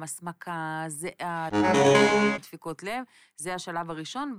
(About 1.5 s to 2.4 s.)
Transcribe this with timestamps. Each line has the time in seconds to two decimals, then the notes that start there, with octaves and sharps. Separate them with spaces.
1.53 G#2
1.63 F#3
1.73 C#3
1.84 C#3
1.94 G#3